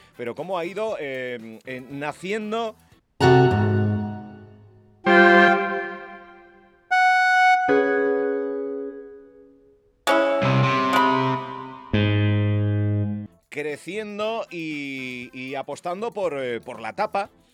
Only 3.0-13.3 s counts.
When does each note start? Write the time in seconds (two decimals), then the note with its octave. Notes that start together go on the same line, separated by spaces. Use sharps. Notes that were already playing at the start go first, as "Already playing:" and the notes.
3.20 C3 F#4 A4 F#5 A#5
3.51 G#2
5.06 G3 F4 C5 G5
6.91 F#5
7.68 C#4 G#4 B4 G#6
10.07 G#3 C#4 E4
10.42 C2 C3
10.63 C3
10.93 G#3 B5
11.93 G#2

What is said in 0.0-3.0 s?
pero cómo ha ido naciendo